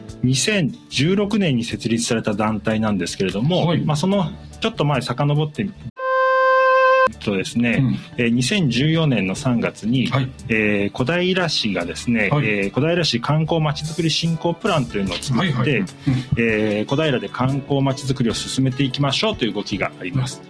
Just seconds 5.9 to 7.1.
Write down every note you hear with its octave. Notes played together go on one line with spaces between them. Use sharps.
C5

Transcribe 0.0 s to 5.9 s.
2016年に設立された団体なんですけれども、はいまあ、その ちょっと前遡ってみる